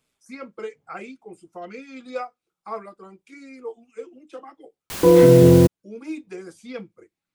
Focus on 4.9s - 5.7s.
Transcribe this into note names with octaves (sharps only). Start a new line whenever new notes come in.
F3 B4
C3
F2